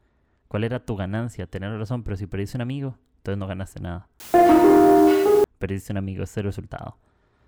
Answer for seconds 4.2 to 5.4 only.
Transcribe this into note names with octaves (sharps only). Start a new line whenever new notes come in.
F4
D#4
G4
G#4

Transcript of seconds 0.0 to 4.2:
¿Cuál era tu ganancia? Tener razón, pero si perdiste un amigo, entonces no ganaste nada.